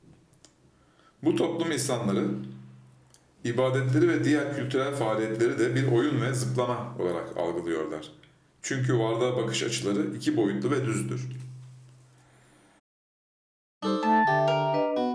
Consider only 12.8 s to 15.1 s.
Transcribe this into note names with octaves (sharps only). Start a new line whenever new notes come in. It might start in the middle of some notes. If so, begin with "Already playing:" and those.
G3 D4 D#4 A4 C5
A3 A5
D3 G4 E5
A#4
D4 B4 D#5
B3 F#4 B4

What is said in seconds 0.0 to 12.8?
Bu toplum insanları ibadetleri ve diğer kültürel faaliyetleri de bir oyun ve zıplama olarak algılıyorlar. Çünkü varlığa bakış açıları iki boyutlu ve düzdür.